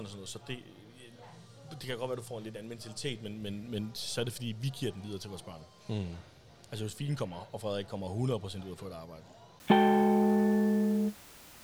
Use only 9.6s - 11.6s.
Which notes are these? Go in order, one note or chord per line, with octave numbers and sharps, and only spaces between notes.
G#3 F#4 A4 G5